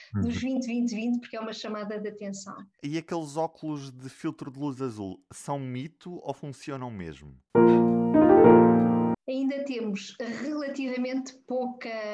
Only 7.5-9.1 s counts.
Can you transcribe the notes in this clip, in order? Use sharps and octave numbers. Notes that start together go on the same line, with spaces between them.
A#2 F3 A#3 A#4
D#4
F4
G4
A4
A#2 F3 A#3 A#4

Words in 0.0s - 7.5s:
dos 20, 20, 20, porque é uma chamada de atenção. E aqueles óculos de filtro de luz azul são mito ou funcionam mesmo?